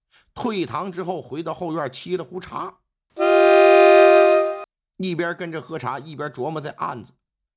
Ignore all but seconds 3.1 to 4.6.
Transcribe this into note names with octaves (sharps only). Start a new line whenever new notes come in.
F4 G4 D#5